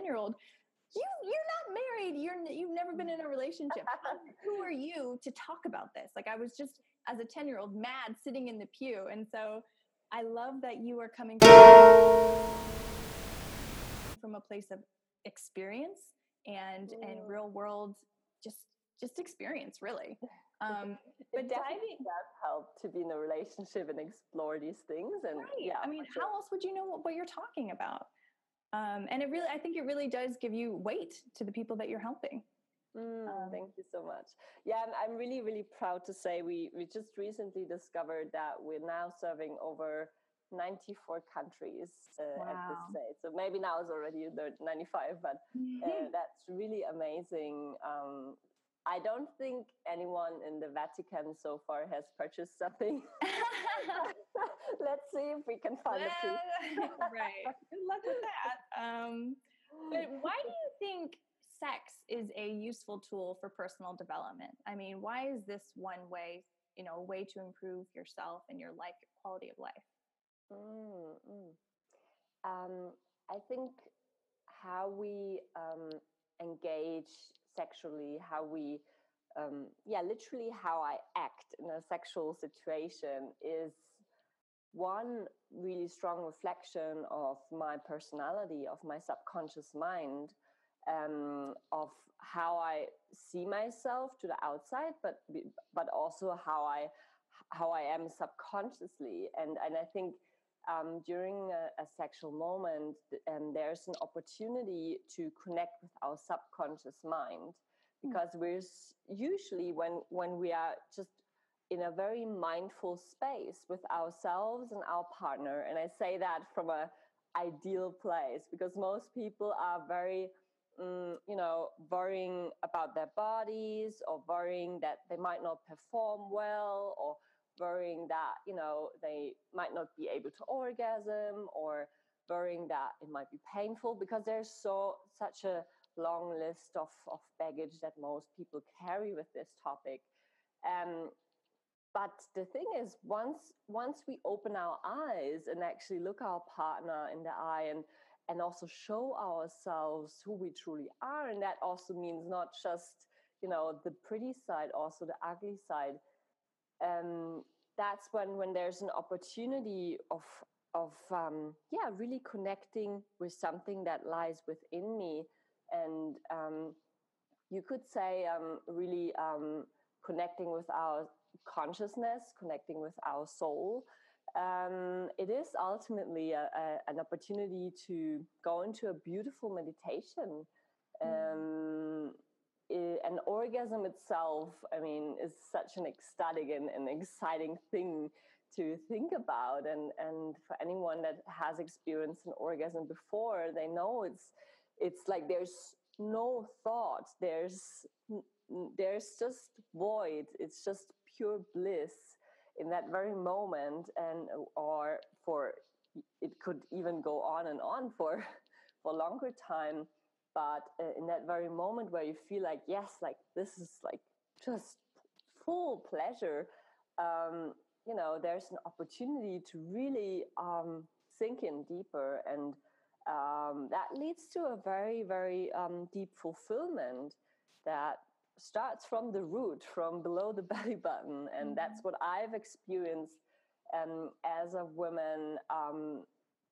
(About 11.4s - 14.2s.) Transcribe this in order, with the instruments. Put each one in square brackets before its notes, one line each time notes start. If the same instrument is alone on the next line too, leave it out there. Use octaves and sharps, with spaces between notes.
[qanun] A3 A#4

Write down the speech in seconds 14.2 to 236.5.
from a place of experience and and mm. real world just just experience really um, but diving does help to be in a relationship and explore these things. And right. yeah, I mean, how else would you know what, what you're talking about? Um, and it really, I think it really does give you weight to the people that you're helping. Mm, um, thank you so much. Yeah, I'm, I'm really, really proud to say we, we just recently discovered that we're now serving over 94 countries uh, wow. at this stage. So maybe now it's already 95, but uh, that's really amazing um, I don't think anyone in the Vatican so far has purchased something. Let's see if we can find well, a right. Good luck with that. Um, but why do you think sex is a useful tool for personal development? I mean, why is this one way, you know, a way to improve yourself and your life quality of life? Mm, mm. Um, I think how we um, engage sexually, how we, um, yeah, literally how I act in a sexual situation is one really strong reflection of my personality, of my subconscious mind, um, of how I see myself to the outside, but but also how I how I am subconsciously, and and I think um, during a, a, sexual moment, um, there's an opportunity to connect with our subconscious mind hmm. because mm. we're usually when when we are just in a very mindful space with ourselves and our partner and i say that from a ideal place because most people are very um, you know worrying about their bodies or worrying that they might not perform well or worrying that you know they might not be able to orgasm or worrying that it might be painful because there's so such a long list of, of baggage that most people carry with this topic. Um, but the thing is once once we open our eyes and actually look our partner in the eye and and also show ourselves who we truly are and that also means not just you know the pretty side also the ugly side um, that's when when there's an opportunity of of um, yeah really connecting with something that lies within me. And um, you could say um, really um, connecting with our consciousness connecting with our soul. Um, it is ultimately a, a, an opportunity to go into a beautiful meditation. Mm an orgasm itself, I mean, is such an ecstatic and, and exciting thing to think about. And, and for anyone that has experienced an orgasm before, they know it's, it's like there's no thought, there's, there's just void, it's just pure bliss in that very moment. And, or for, it could even go on and on for, for longer time but uh, in that very moment where you feel like yes like this is like just full pleasure um, you know there's an opportunity to really um, sink in deeper and um, that leads to a very very um, deep fulfillment that starts from the root from below the belly button and mm-hmm. that's what i've experienced um, as a woman um,